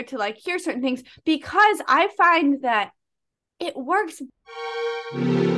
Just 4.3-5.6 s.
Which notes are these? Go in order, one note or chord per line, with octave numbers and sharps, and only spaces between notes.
A#4 G5 C#6
C#3 F3 B3 G4 A4 A#4